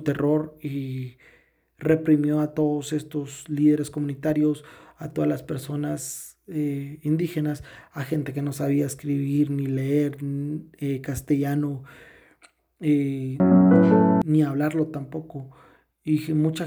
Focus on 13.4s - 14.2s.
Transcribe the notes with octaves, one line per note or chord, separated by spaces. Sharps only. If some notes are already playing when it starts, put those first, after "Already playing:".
Already playing: F#2 F#3 C#4 E4
F#2
A2 B4
A3